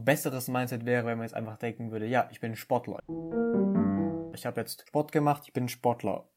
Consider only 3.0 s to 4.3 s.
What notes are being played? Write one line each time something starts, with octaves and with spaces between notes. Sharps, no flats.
E3
A#3
G3
G2
E3